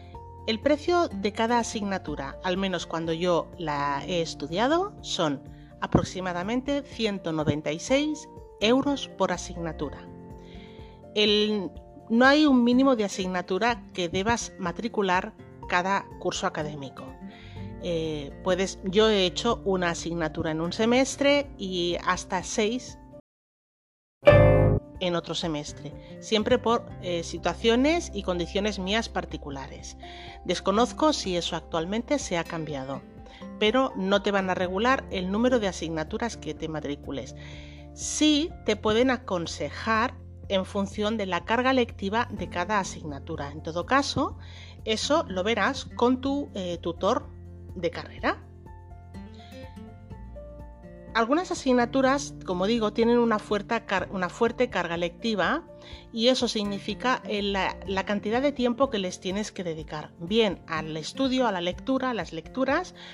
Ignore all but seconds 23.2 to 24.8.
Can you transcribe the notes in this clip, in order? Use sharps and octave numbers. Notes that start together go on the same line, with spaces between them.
G#1 C#3 C5 D5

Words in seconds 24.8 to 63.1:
en otro semestre, siempre por eh, situaciones y condiciones mías particulares. Desconozco si eso actualmente se ha cambiado pero no te van a regular el número de asignaturas que te matricules. Sí te pueden aconsejar en función de la carga lectiva de cada asignatura. En todo caso, eso lo verás con tu eh, tutor de carrera. Algunas asignaturas, como digo, tienen una fuerte, una fuerte carga lectiva y eso significa la, cantidad de tiempo que les tienes que dedicar, bien al estudio, a la lectura, a las lecturas,